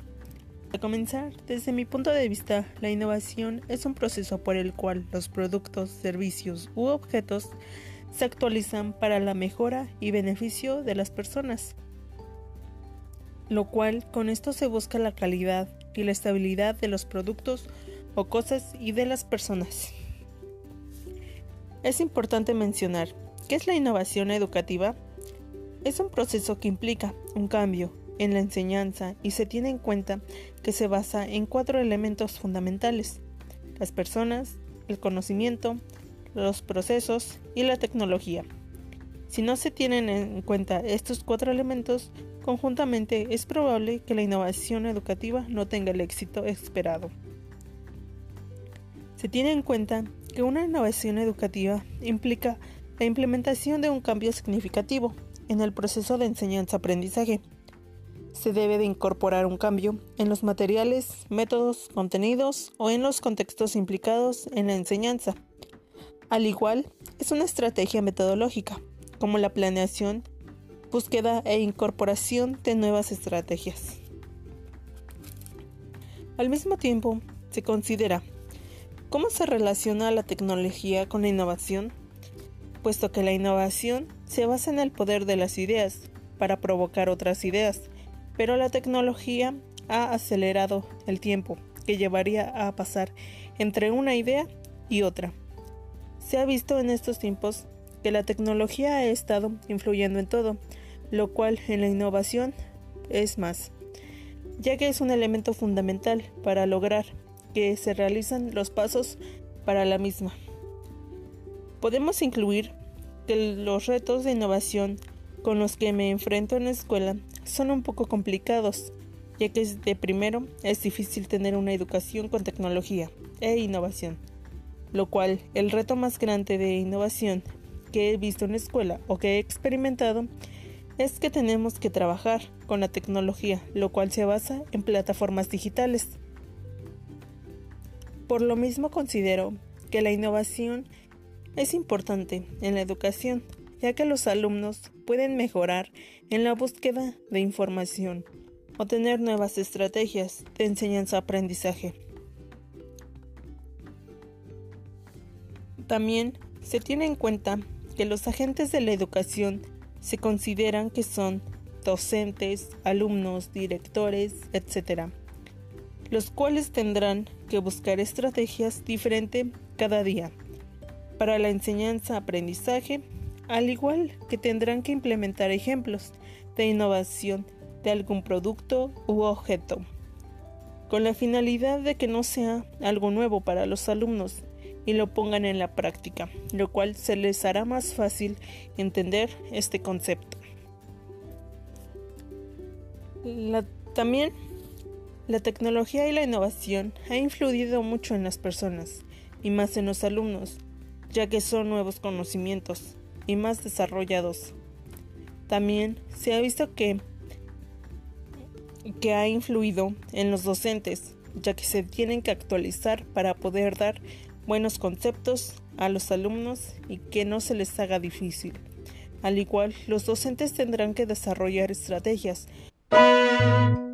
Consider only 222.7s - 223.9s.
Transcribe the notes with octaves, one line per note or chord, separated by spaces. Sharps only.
B3 B4 D#5 B5
A2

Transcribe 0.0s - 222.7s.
Para comenzar, desde mi punto de vista, la innovación es un proceso por el cual los productos, servicios u objetos se actualizan para la mejora y beneficio de las personas lo cual con esto se busca la calidad y la estabilidad de los productos o cosas y de las personas. Es importante mencionar ¿qué es la innovación educativa? Es un proceso que implica un cambio en la enseñanza y se tiene en cuenta que se basa en cuatro elementos fundamentales, las personas, el conocimiento, los procesos y la tecnología. Si no se tienen en cuenta estos cuatro elementos, conjuntamente es probable que la innovación educativa no tenga el éxito esperado. Se tiene en cuenta que una innovación educativa implica la implementación de un cambio significativo en el proceso de enseñanza-aprendizaje. Se debe de incorporar un cambio en los materiales, métodos, contenidos o en los contextos implicados en la enseñanza. Al igual, es una estrategia metodológica como la planeación, búsqueda e incorporación de nuevas estrategias. Al mismo tiempo, se considera cómo se relaciona la tecnología con la innovación, puesto que la innovación se basa en el poder de las ideas para provocar otras ideas, pero la tecnología ha acelerado el tiempo que llevaría a pasar entre una idea y otra. Se ha visto en estos tiempos que la tecnología ha estado influyendo en todo, lo cual en la innovación es más, ya que es un elemento fundamental para lograr que se realizan los pasos para la misma. Podemos incluir que los retos de innovación con los que me enfrento en la escuela son un poco complicados, ya que de primero es difícil tener una educación con tecnología e innovación, lo cual el reto más grande de innovación que he visto en la escuela o que he experimentado es que tenemos que trabajar con la tecnología, lo cual se basa en plataformas digitales. Por lo mismo considero que la innovación es importante en la educación, ya que los alumnos pueden mejorar en la búsqueda de información o tener nuevas estrategias de enseñanza-aprendizaje. También se tiene en cuenta que los agentes de la educación se consideran que son docentes, alumnos, directores, etc., los cuales tendrán que buscar estrategias diferentes cada día para la enseñanza-aprendizaje, al igual que tendrán que implementar ejemplos de innovación de algún producto u objeto, con la finalidad de que no sea algo nuevo para los alumnos, y lo pongan en la práctica, lo cual se les hará más fácil entender este concepto. también la tecnología y la innovación ha influido mucho en las personas y más en los alumnos, ya que son nuevos conocimientos y más desarrollados. También se ha visto que, que ha influido en los docentes, ya que se tienen que actualizar para poder dar buenos conceptos a los alumnos y que no se les haga difícil. Al igual, los docentes tendrán que desarrollar estrategias